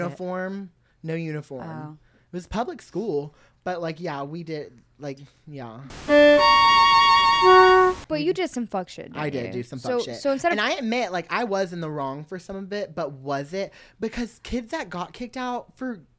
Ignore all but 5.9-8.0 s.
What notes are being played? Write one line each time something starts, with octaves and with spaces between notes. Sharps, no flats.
D4
A#5 C#6
F#4